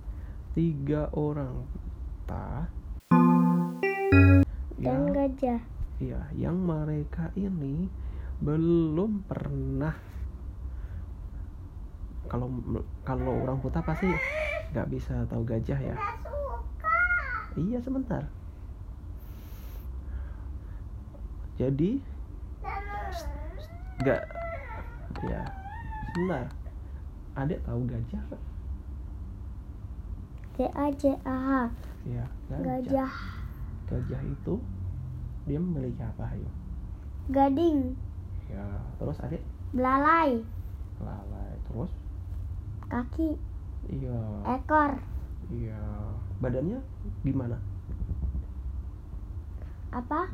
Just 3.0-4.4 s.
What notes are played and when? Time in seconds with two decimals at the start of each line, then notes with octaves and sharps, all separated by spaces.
3.11 F3 B3
3.83 G4
4.12 F#2 C#4 D#7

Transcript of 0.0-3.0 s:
tiga orang buta